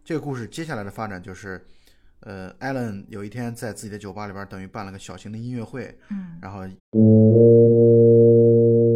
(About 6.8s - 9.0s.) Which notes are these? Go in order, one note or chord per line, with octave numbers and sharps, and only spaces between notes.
A2
A#2
A#2